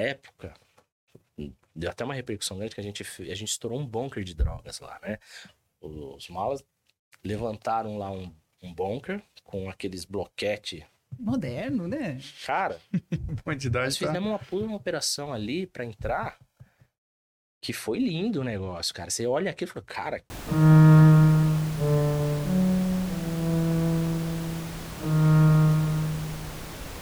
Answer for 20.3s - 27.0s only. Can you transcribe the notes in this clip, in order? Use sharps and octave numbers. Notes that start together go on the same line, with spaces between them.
D#3
D3
F#3
E3
D#3